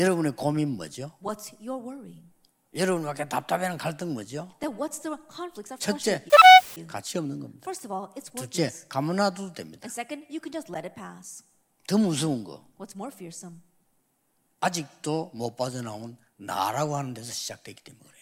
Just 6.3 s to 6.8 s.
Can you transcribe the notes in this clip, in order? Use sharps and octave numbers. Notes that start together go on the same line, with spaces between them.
D5
E6
F#5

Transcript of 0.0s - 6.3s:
여러분의 고민 뭐죠? What's your worry? 여러분 밖에 답답해하는 갈등 뭐죠? Then what's the conflicts that 첫째?